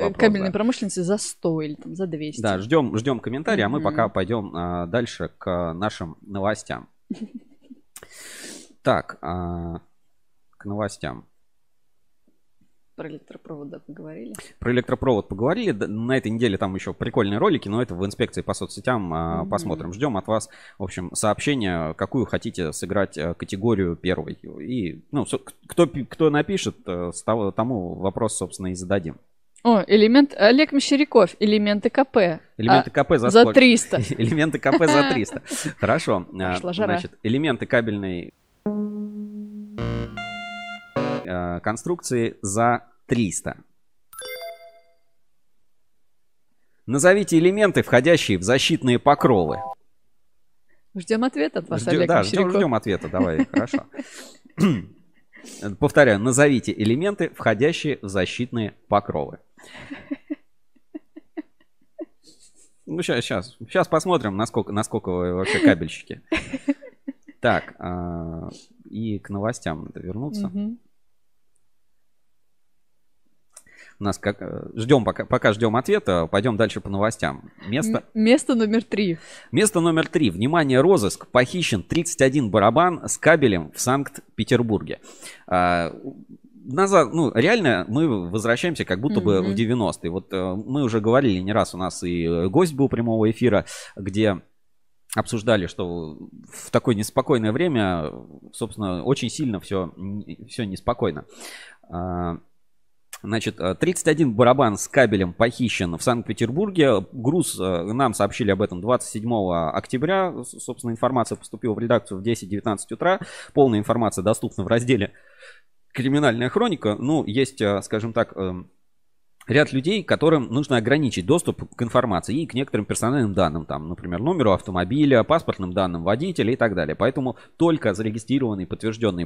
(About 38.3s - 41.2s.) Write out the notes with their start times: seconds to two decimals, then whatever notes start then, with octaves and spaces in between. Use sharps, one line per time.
38.66 G#3
39.78 A#1 A#2
40.17 F5
40.96 B2 D3 B3 C#5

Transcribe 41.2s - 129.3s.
э, конструкции за 300. Назовите элементы, входящие в защитные покровы. Ждем ответ от вас, Ждем- Олег да, ждем, ждем ответа. Давай, хорошо. Повторяю, назовите элементы, входящие в защитные покровы. Ну, сейчас, сейчас, сейчас посмотрим, насколько, насколько вы вообще кабельщики. Так, а, и к новостям надо вернуться. У нас как э, ждем, пока, пока ждем ответа, пойдем дальше по новостям. Место, М- Место номер три. место номер три. Внимание, розыск. Похищен 31 барабан с кабелем в Санкт-Петербурге. А, назад, ну, реально мы возвращаемся как будто бы Мгм. в 90-е. Вот э, мы уже говорили не раз, у нас и гость был прямого эфира, где обсуждали, что в такое неспокойное время, собственно, очень сильно все, все неспокойно. А, Значит, э, 31 барабан с кабелем похищен в Санкт-Петербурге. Груз, э, нам сообщили об этом 27 октября. Собственно, информация поступила в редакцию в 10-19 утра. Полная информация доступна в разделе «Криминальная хроника». Ну, есть, э, скажем так, эм, ряд людей, которым нужно ограничить доступ к информации и к некоторым персональным данным, там, например, номеру автомобиля, паспортным данным водителя и так далее. Поэтому только зарегистрированные подтвержденные